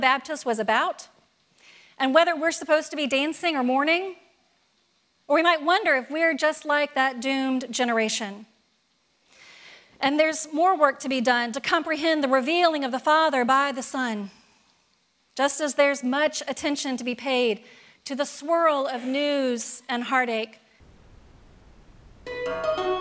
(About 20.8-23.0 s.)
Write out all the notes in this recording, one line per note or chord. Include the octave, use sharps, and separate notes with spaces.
B4
F#2
D#5
F#4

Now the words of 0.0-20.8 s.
Baptist was about and whether we're supposed to be dancing or mourning. Or we might wonder if we're just like that doomed generation and there's more work to be done to comprehend the revealing of the Father by the Son. Just as there's much attention to be paid to the swirl of news and heartache,